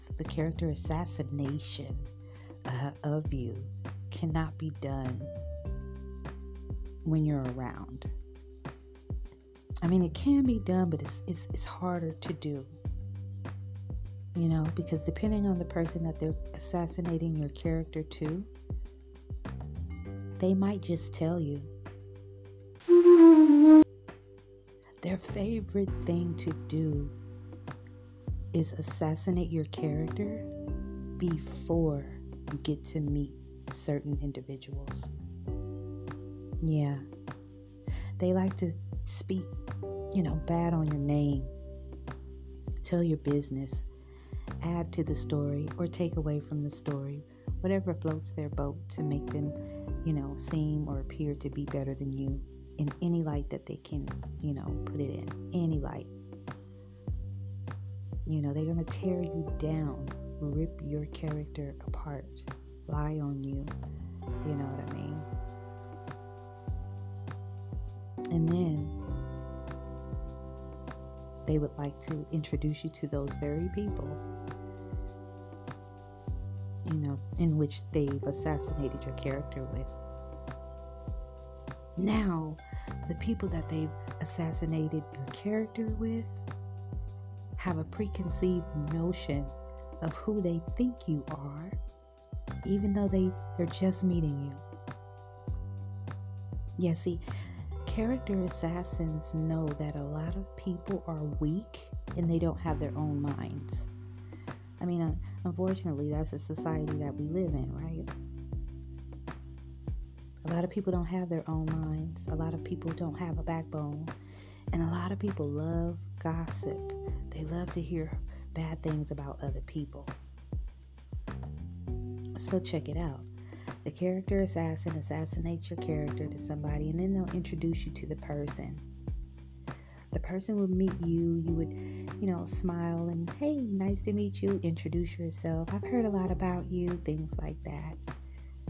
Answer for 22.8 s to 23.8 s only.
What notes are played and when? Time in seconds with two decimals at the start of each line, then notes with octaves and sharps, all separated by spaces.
22.89 F4
23.03 F4
23.18 E4
23.33 D#4
23.47 D4
23.62 D#4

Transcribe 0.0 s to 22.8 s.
the character assassination of you cannot be done when you're around. I mean, it can be done, but it's, it's, it's harder to do. You know, because depending on the person that they're assassinating your character to, they might just tell you.